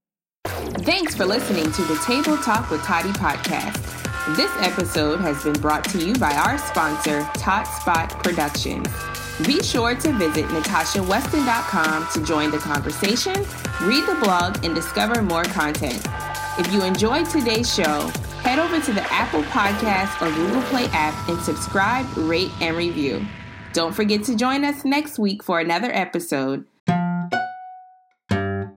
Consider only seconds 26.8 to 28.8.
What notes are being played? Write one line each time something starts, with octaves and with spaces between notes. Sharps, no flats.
F3
F#5
G2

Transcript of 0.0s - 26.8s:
Thanks for listening to the Table Talk with Toddy podcast. This episode has been brought to you by our sponsor, Tot Spot Productions. Be sure to visit natashaweston.com to join the conversation, read the blog, and discover more content. If you enjoyed today's show, head over to the Apple Podcast or Google Play app and subscribe, rate, and review. Don't forget to join us next week for another episode.